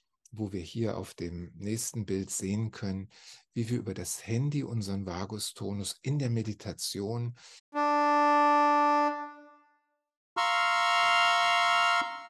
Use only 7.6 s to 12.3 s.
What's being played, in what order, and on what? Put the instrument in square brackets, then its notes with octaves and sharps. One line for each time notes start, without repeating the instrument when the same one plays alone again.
[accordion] D4
[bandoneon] F5 A#5 C6 C#6 E6 F6